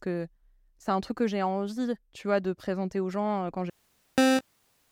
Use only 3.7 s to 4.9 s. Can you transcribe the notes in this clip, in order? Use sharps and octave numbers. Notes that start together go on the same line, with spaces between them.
C4